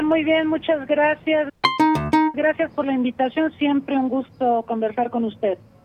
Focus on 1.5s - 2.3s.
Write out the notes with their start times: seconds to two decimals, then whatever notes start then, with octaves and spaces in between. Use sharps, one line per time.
1.65 C6
1.80 D#4
1.95 D2
2.13 D#4